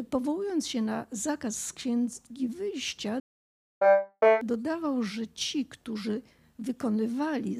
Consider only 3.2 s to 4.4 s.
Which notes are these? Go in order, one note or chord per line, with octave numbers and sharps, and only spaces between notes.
G3
A3